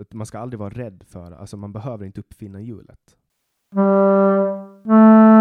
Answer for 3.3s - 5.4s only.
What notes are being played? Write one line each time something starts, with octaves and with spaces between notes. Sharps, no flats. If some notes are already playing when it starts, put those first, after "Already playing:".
G3
A3